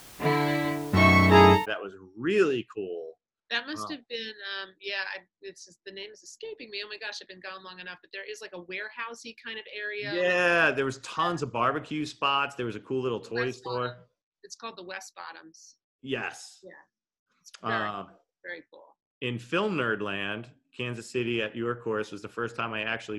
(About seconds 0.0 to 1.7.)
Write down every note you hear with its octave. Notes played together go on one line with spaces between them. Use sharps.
D3 E4
F#2 D#4 E5 C#6
E4 G#4 A4 A5 A#5